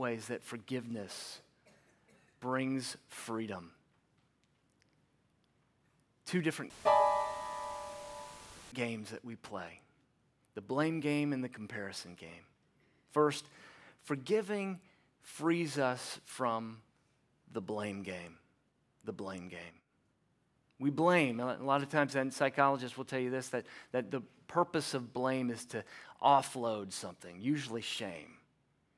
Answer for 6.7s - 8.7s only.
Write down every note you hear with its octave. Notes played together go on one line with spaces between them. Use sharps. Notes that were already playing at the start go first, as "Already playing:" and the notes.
D5 D#5 G#5 A5 B5 D6